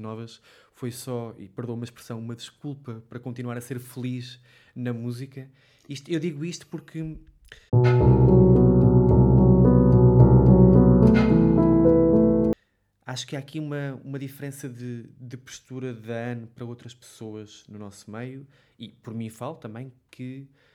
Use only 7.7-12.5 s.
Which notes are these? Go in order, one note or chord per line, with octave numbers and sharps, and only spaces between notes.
B2
C2
F#3
B3
B2
C2
F#3
B3
B2
C2
F#3
B3
A3
E3
E4
B4
A3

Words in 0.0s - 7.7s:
novas foi só, e perdoa uma expressão, uma desculpa para continuar a ser feliz na música? Isto, eu digo isto porque